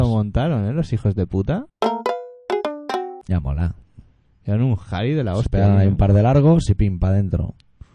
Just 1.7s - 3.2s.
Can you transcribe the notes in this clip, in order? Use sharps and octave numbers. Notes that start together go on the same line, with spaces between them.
A3 A#3 A#4
B4 F5
F#4 G#4
D4
C4 F#4